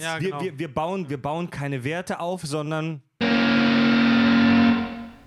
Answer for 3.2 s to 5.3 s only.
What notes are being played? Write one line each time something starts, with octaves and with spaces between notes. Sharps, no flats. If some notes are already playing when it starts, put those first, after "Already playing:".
A#3 C#4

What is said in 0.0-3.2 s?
Ja, wir, genau. Wir, wir, bauen, wir bauen keine Werte auf, sondern